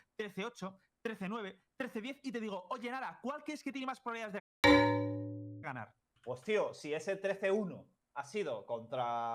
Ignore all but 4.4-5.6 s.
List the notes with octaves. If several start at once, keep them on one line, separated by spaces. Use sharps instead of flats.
A2 D4 B4 C#5 G#5 A#6